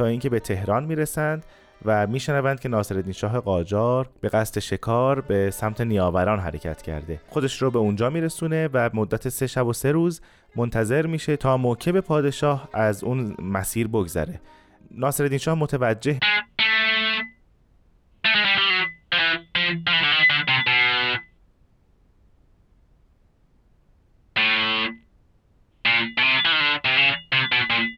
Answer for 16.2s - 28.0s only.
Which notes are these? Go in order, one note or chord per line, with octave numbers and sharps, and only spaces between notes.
G#3
A3
A3
G#3
G3
G3
F#3
F3
E3
F3
F3
E3
D3
D#3
D3
C3
B2
A2
A#2
B2
C3
E3
D#3
D3
C3
C#3
C3
B2
A#2